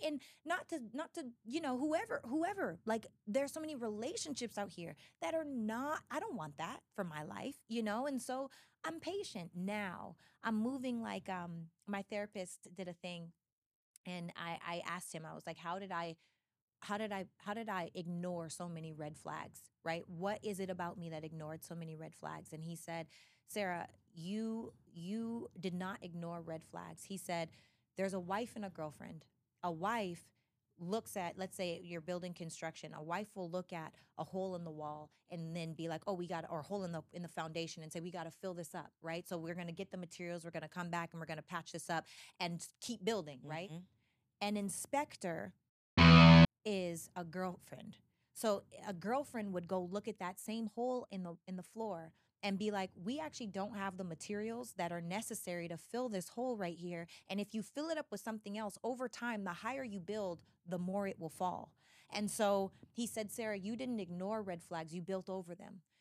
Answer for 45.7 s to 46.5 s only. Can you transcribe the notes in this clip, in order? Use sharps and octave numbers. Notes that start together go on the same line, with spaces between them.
E2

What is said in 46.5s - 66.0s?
is a girlfriend. So a girlfriend would go look at that same hole in the in the floor and be like, we actually don't have the materials that are necessary to fill this hole right here. And if you fill it up with something else over time, the higher you build, the more it will fall. And so he said, Sarah, you didn't ignore red flags, you built over them.